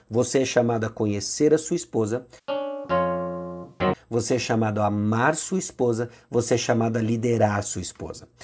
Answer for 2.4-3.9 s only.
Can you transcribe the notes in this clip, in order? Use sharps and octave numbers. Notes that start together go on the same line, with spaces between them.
C#4 D4
F2 C#4 F4 C#5
G1 F#2 D#3 F#3 C4